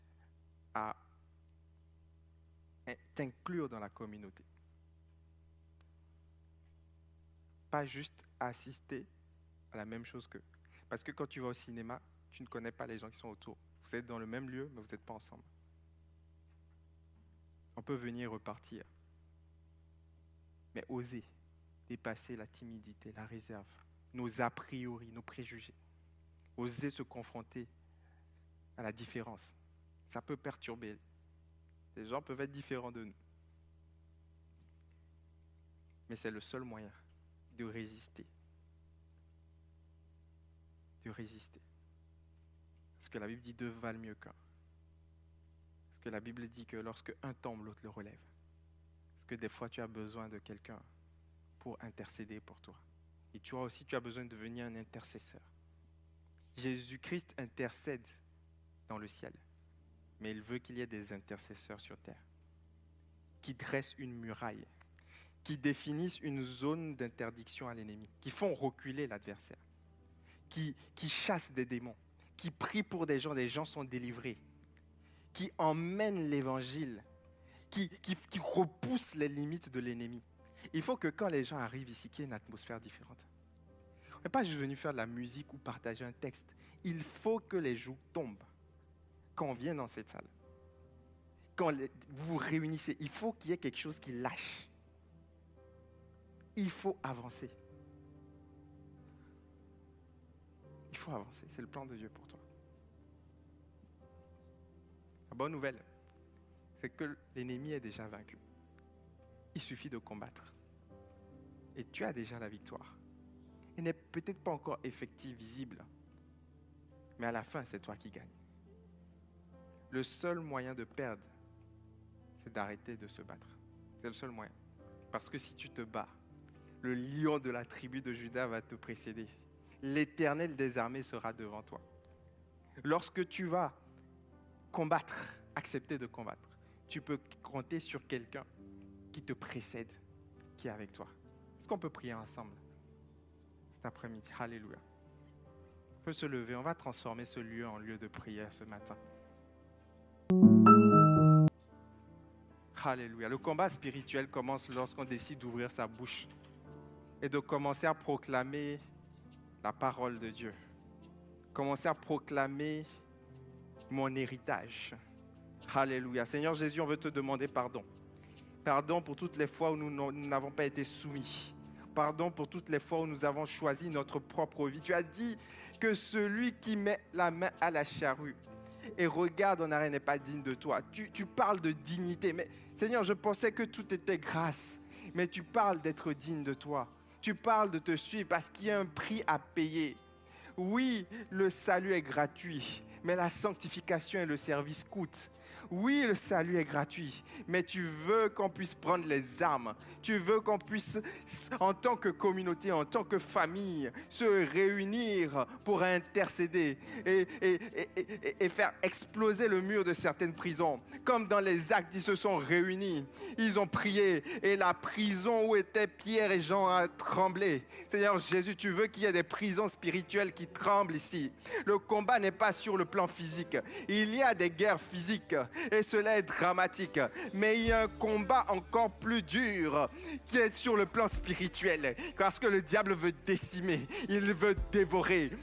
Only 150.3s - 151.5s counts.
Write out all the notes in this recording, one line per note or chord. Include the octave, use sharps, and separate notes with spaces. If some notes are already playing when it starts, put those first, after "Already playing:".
Already playing: F#3
A2
G#3 E6
D#3
D#3